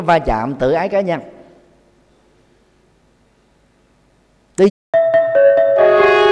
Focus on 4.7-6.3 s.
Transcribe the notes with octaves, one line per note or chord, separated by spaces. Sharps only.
E5
E5
C#5
E5
F#4 G#4 D#5
G4